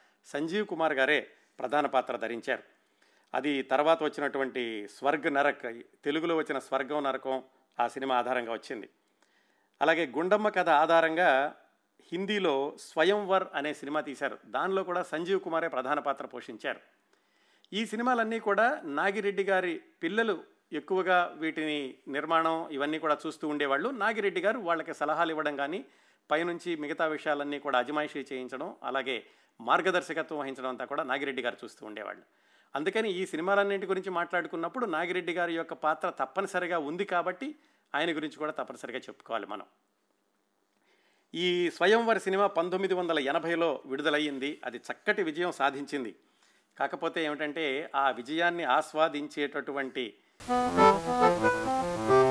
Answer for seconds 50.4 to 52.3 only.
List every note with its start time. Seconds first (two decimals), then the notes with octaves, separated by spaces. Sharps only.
50.49 B3
50.63 F2
50.77 G3 A4
50.92 E3
51.06 B3
51.21 F3 A4
51.35 A2
51.43 B4
51.51 A2
51.65 C4
51.79 F3
51.94 A2
52.08 C3 G4